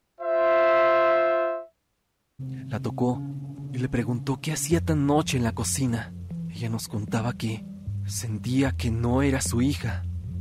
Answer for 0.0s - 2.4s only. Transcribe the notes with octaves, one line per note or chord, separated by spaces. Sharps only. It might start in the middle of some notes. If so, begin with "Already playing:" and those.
F4 C5 E5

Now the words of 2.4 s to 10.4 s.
la tocó y le preguntó qué hacía tan noche en la cocina. Ella nos contaba que sentía que no era su hija.